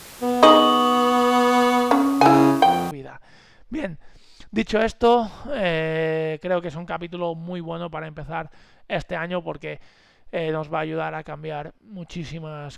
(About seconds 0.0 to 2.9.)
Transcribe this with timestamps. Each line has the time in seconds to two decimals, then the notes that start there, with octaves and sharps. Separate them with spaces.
0.22 B3
0.43 D#4 G#4 D#5 C#6 D#6 F#7
1.91 C#4
2.21 C#3 E4 G#5
2.62 F2 G5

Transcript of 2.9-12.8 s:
vida. Bien, dicho esto, eh, creo que es un capítulo muy bueno para empezar este año porque eh, nos va a ayudar a cambiar muchísimas